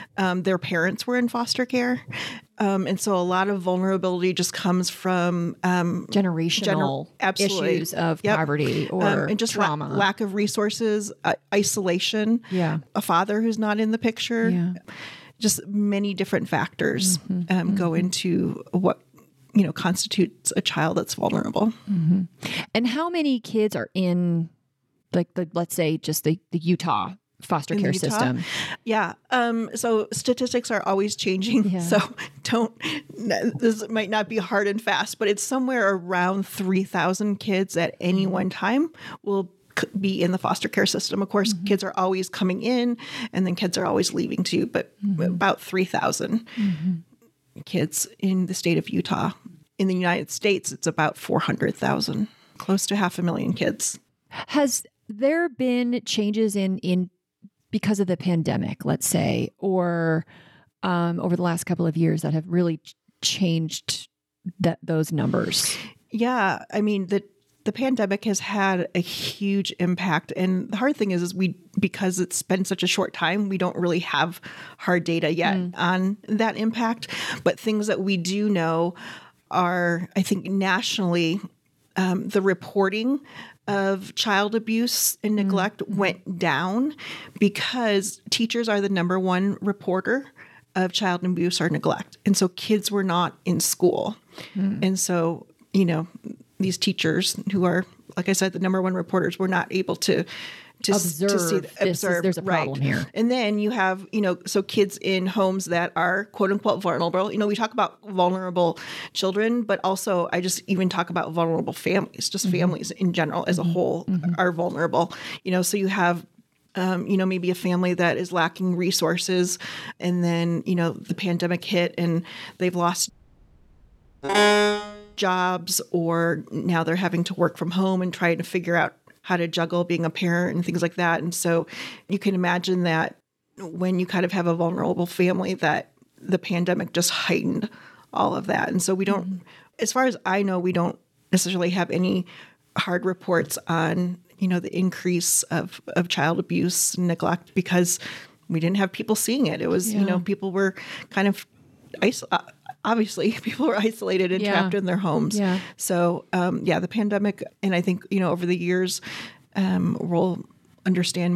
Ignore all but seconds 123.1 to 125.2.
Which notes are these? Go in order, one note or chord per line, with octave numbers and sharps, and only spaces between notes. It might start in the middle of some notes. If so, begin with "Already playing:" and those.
C#3
G3
G#3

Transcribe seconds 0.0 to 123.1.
um, their parents were in foster care. Um, and so a lot of vulnerability just comes from um, generational Gener- issues of Yep. poverty or um, and just la- trauma lack of resources, uh, isolation, Yeah. a father who's not in the picture, Yeah. Just many different factors Mm-hmm. um, go into what you know constitutes a child that's vulnerable. And how many kids are in, like the let's say, just the the Utah foster in care Utah. system? Yeah. Um, so statistics are always changing. Yeah. So don't, this might not be hard and fast, but it's somewhere around 3,000 kids at any Mm-hmm. one time will be in the foster care system. Of course, Mm-hmm. kids are always coming in and then kids are always leaving too, but Mm-hmm. about 3,000 kids in the state of Utah. In the United States, it's about 400,000, close to half a million kids. Has there been changes in in because of the pandemic, let's say, or um, over the last couple of years that have really changed that those numbers? Yeah, I mean the the pandemic has had a huge impact, and the hard thing is, is we because it's been such a short time, we don't really have hard data yet mm. on that impact. But things that we do know are, I think, nationally, um, the reporting of child abuse and mm. neglect mm-hmm. went down because teachers are the number one reporter of child abuse or neglect. And so kids were not in school. Mm. And so, you know, these teachers who are, like I said, the number one reporters were not able to. To, s- to Observe the- is- there's a problem here. and then you have, you know, so kids in homes that are quote unquote vulnerable. You know, we talk about vulnerable children, but also I just even talk about vulnerable families, just mm-hmm. families in general as a mm-hmm. whole mm-hmm. are vulnerable. You know, so you have um, you know, maybe a family that is lacking resources, and then you know the pandemic hit and they've lost